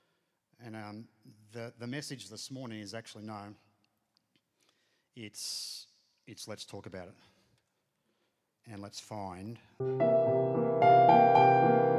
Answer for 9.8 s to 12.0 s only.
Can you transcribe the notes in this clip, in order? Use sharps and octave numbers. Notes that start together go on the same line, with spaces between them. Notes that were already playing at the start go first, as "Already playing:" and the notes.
Already playing: C3
E3 A#3 E5
C3
E3 A#3
C3 F5
E3 A#3 G5
C3 G5
E3 A#3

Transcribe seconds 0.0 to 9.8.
And um, the, the message this morning is actually no, it's, it's let's talk about it and let's find